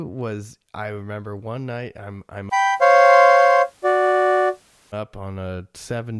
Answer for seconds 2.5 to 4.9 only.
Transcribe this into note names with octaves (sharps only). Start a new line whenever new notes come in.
G5 B5 G6
C5 C#5 F5 C6
F#4 D5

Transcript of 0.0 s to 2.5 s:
was I remember one night I'm I'm